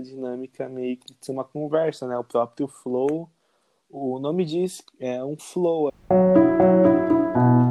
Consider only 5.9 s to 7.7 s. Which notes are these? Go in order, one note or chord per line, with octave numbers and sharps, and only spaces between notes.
F#3
E4
F#3
E4
E4
B2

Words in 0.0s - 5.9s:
dinâmica meio que de uma conversa, né? O próprio Flow, o nome diz é um flow,